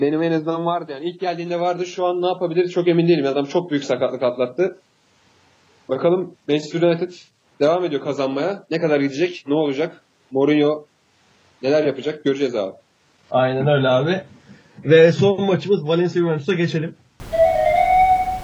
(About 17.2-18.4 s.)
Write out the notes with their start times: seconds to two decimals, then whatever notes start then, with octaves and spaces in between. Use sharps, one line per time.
17.32 E5
17.43 F#5
17.53 D#5
17.64 F5
17.75 F#5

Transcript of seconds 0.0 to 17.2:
Benim en azından vardı yani. İlk geldiğinde vardı. Şu an ne yapabilir çok emin değilim. Adam çok büyük sakatlık atlattı. Bakalım Manchester United devam ediyor kazanmaya. Ne kadar gidecek? Ne olacak? Mourinho neler yapacak? Göreceğiz abi. Aynen öyle abi. Ve son maçımız Valencia Juventus'a geçelim.